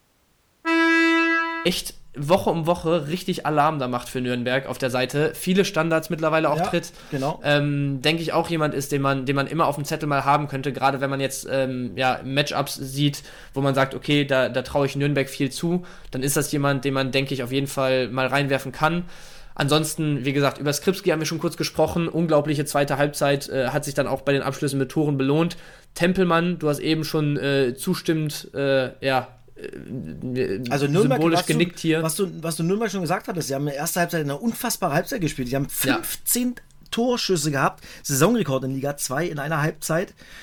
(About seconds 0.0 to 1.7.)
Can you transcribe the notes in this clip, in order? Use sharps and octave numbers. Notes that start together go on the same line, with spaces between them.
E4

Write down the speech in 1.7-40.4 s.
echt Woche um Woche richtig Alarm da macht für Nürnberg auf der Seite. Viele Standards mittlerweile auch ja, tritt. Genau. Ähm, Denke ich auch jemand ist, den man, den man immer auf dem Zettel mal haben könnte, gerade wenn man jetzt ähm, ja, Matchups sieht, wo man sagt, okay, da, da traue ich Nürnberg viel zu, dann ist das jemand, den man, denke ich, auf jeden Fall mal reinwerfen kann. Ansonsten, wie gesagt, über Skripski haben wir schon kurz gesprochen. Unglaubliche zweite Halbzeit äh, hat sich dann auch bei den Abschlüssen mit Toren belohnt. Tempelmann, du hast eben schon äh, zustimmend äh, ja, Also Nürnberg, symbolisch was du, genickt hier. Was du, was du Nürnberg schon gesagt hattest, sie haben in der ersten Halbzeit eine unfassbare Halbzeit gespielt. Die haben 15 Torschüsse gehabt, Saisonrekord in Liga 2 in einer Halbzeit.